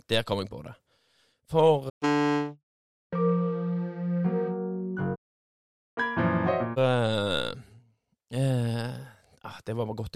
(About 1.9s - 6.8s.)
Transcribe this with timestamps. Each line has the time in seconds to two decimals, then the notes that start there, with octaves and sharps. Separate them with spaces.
2.03 D3
3.12 F3 A#4 D6
4.24 F#3 A#3
4.97 F#1 C#3 F#6
5.97 A#3 A#4 B5 G#6
6.16 F#2 A#2 E3 F3
6.46 F#4 C5 C#5 D#5 E5
6.60 A#2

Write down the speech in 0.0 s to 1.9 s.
Der kom jeg på det. For